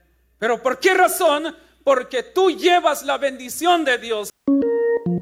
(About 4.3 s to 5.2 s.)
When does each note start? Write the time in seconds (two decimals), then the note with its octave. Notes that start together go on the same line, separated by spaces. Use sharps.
4.48 C#4
4.62 A#4
5.06 F3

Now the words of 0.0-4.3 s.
Pero ¿por qué razón? Porque tú llevas la bendición de Dios.